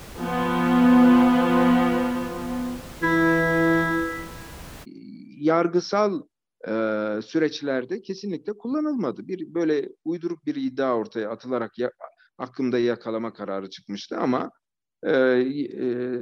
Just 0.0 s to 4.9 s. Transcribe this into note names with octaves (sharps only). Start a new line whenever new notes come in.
F3 B3
E3 E4